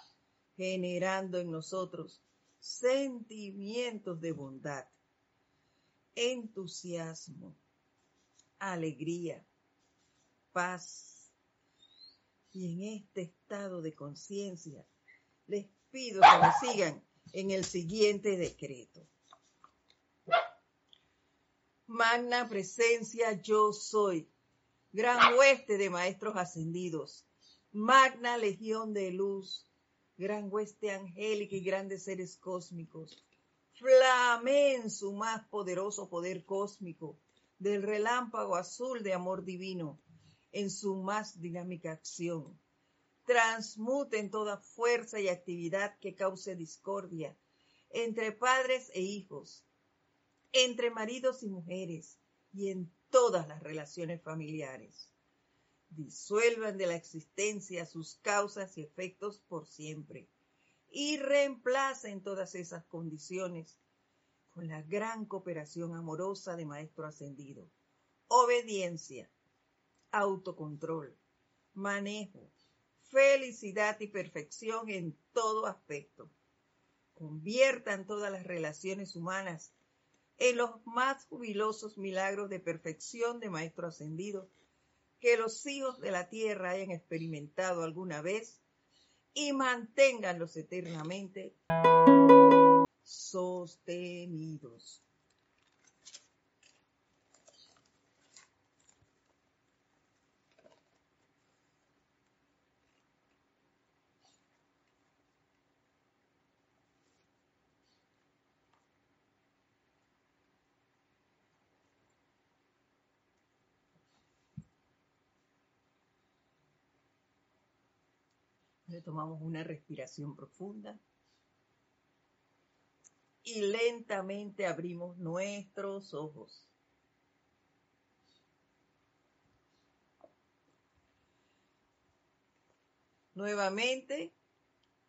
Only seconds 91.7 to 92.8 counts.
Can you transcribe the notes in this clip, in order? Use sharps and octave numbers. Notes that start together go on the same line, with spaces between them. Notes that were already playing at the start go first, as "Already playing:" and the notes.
Already playing: E3
B4
C#4
B4
B4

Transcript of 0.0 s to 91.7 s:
generando en nosotros sentimientos de bondad, entusiasmo, alegría, paz. Y en este estado de conciencia les pido que me sigan en el siguiente decreto. Magna presencia yo soy, gran hueste de maestros ascendidos, magna legión de luz, gran hueste angélica y grandes seres cósmicos. Flame en su más poderoso poder cósmico, del relámpago azul de amor divino, en su más dinámica acción. Transmute en toda fuerza y actividad que cause discordia entre padres e hijos, entre maridos y mujeres y en todas las relaciones familiares disuelvan de la existencia sus causas y efectos por siempre y reemplacen todas esas condiciones con la gran cooperación amorosa de Maestro Ascendido. Obediencia, autocontrol, manejo, felicidad y perfección en todo aspecto. Conviertan todas las relaciones humanas en los más jubilosos milagros de perfección de Maestro Ascendido que los hijos de la tierra hayan experimentado alguna vez y manténganlos eternamente